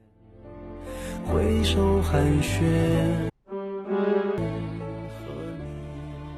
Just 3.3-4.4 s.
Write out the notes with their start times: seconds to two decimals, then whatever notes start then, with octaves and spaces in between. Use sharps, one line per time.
3.47 G3
3.86 G3 G#3 F#4 G#4